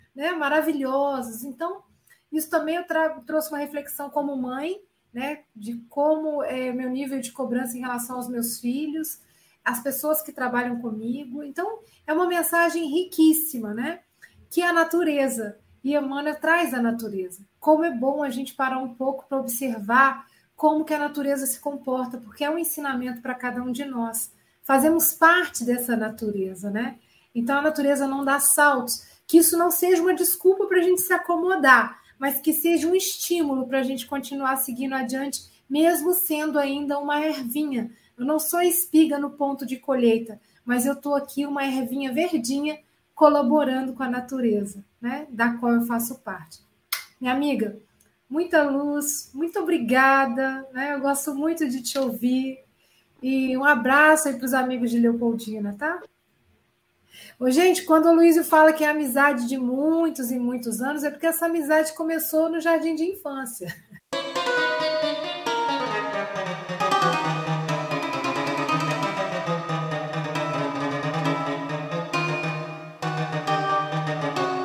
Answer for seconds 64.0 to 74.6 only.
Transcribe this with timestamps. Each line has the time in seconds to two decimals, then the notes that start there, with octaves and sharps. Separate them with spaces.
64.13 E4 C#5
64.35 F4 C5
64.46 B4
64.57 D#4
64.80 D#4
65.02 D4
65.24 F4
65.46 E4 A#4
65.68 C#4
65.80 B3
65.86 A3
65.91 G#3
66.13 G3
66.35 F#3
66.46 F3
66.69 F3
66.80 F#3 G#4
66.91 G4
67.02 E3 F#4
67.13 D#4
67.25 D#3
67.47 D#3
67.68 D3 E4
67.91 C#3 F4
68.03 E4
68.13 C3 E4
68.24 C3 F4
68.36 C#3 E4
68.46 C#3 E4
68.57 C#3 D#4
68.69 D#4
68.72 D#3
68.80 E4
68.87 D3
68.91 E4
69.02 G3 E4
69.17 F#3
69.32 F3
69.46 E3
69.69 D#3
69.91 D3
70.13 D#3
70.24 D3
70.35 D3 E4
70.53 C3
70.58 C#3
70.75 C3
70.80 C#3
70.91 C#3
71.03 D3
71.14 D#3
71.24 C#3 E4
71.46 C#3
71.69 D3
71.91 E3
72.13 D#3 F4
72.28 D3
72.43 D#3
73.02 D#3 F#4
73.17 D#3
73.32 D3
73.47 D3 G4
73.69 D3
73.92 D#3
74.07 D3
74.21 C#3
74.36 C3 F#4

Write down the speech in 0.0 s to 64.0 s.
né, maravilhosos. Então, isso também eu trouxe uma reflexão como mãe, né, de como é meu nível de cobrança em relação aos meus filhos, as pessoas que trabalham comigo. Então, é uma mensagem riquíssima, né? Que a natureza. E Emmanuel traz a natureza. Como é bom a gente parar um pouco para observar como que a natureza se comporta, porque é um ensinamento para cada um de nós. Fazemos parte dessa natureza, né? Então a natureza não dá saltos. Que isso não seja uma desculpa para a gente se acomodar, mas que seja um estímulo para a gente continuar seguindo adiante, mesmo sendo ainda uma ervinha. Eu não sou espiga no ponto de colheita, mas eu estou aqui uma ervinha verdinha colaborando com a natureza, né, da qual eu faço parte. Minha amiga, muita luz, muito obrigada, né? Eu gosto muito de te ouvir. E um abraço aí para os amigos de Leopoldina, tá? Ô, gente, quando o Luísio fala que é amizade de muitos e muitos anos, é porque essa amizade começou no jardim de infância.